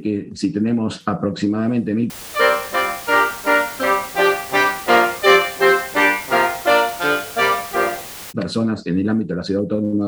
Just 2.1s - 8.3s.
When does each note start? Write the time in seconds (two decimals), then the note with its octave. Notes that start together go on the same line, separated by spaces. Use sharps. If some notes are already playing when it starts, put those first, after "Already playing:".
2.35 G3 C4 A#4 D5
2.72 G3 C4 F4 D5
3.07 A#2 A#3 D4 G4 A#4
3.43 G3 A#3 D4 A#4
3.78 G2 G3 C4 G4
4.15 F3 D4 G4
4.50 C3 G3 D4 G4
4.86 G2 F3 A#3
5.22 F3 C4 G4 D5
5.58 F3 C4 G4 C5
5.93 A#2 G3 D4 G4
6.29 C3 F3 A#3 F4 A#4
6.64 A#3 D4 F4 A#4 D5
7.00 G2 D3 F3
7.36 C3 G3 A#3 G4 D5
7.72 G2 F3 A#3 G4